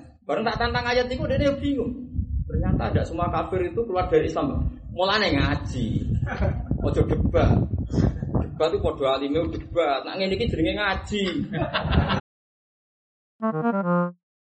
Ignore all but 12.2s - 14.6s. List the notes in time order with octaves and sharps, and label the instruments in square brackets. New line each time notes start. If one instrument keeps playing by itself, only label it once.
[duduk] A3
D#3
A#3
G3
F3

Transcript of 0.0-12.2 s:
Bareng tak tantang ayat itu dia bingung. Ternyata ada semua kafir itu keluar dari Islam. Mulane ngaji. Ojo debat. Debat itu podo alime debat. Nak ngene iki jenenge ngaji.